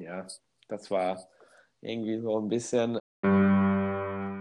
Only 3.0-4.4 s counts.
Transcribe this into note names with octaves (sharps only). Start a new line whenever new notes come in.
G2 G3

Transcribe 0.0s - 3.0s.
ja, das war irgendwie so ein bisschen